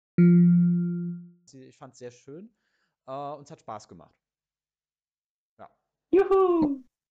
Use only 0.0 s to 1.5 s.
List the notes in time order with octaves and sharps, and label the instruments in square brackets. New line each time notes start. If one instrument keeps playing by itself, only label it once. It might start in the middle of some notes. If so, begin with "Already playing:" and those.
[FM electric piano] F3